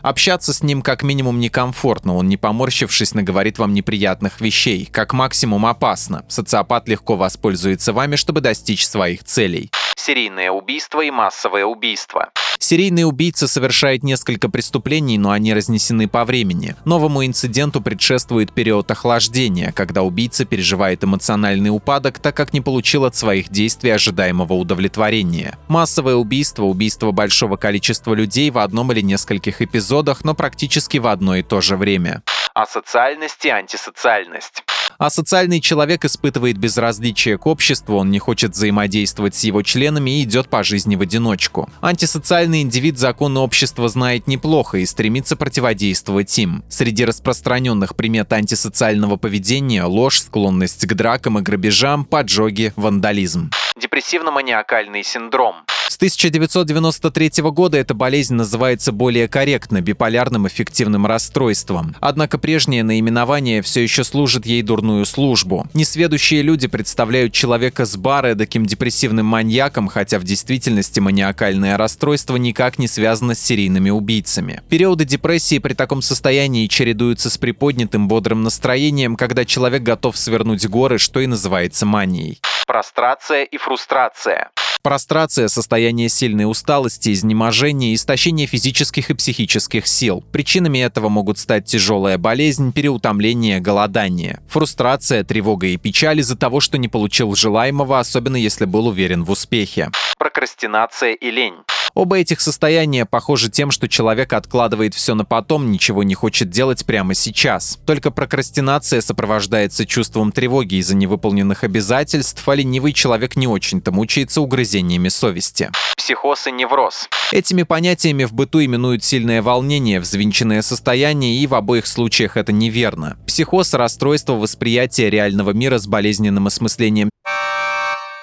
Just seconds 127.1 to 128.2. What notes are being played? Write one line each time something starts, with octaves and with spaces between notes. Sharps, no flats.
D5 G5 A#5 C#6 D6 E6